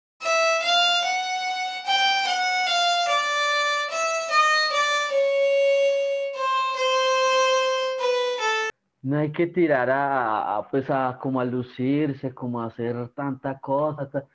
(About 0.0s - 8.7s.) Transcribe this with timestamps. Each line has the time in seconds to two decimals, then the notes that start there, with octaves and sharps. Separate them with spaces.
0.22 E5
0.62 F5
1.04 F#5
1.85 G5
2.27 F#5
2.67 F5
3.08 D5
3.90 E5
4.30 D#5
4.72 D5
5.12 C#5
6.35 C5
6.76 C5
7.99 B4
8.40 A4